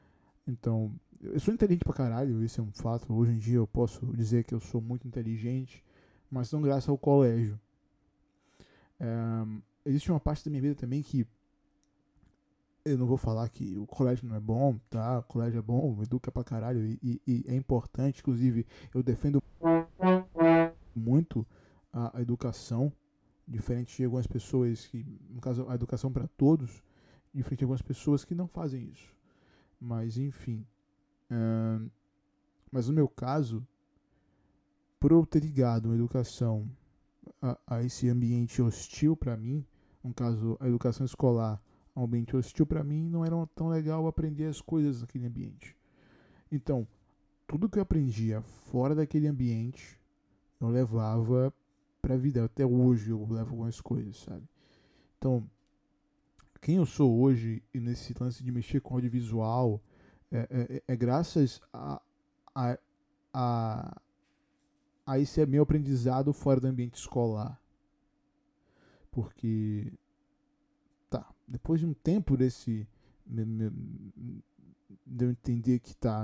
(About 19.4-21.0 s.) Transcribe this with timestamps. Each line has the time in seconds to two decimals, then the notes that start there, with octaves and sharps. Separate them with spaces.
19.63 E3
20.01 F#3
20.38 E3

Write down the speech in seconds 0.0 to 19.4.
Então, eu sou inteligente pra caralho, esse é um fato. Hoje em dia eu posso dizer que eu sou muito inteligente, mas não graças ao colégio. É, existe uma parte da minha vida também que eu não vou falar que o colégio não é bom, tá? O colégio é bom, educa pra caralho e, e, e é importante. Inclusive, eu defendo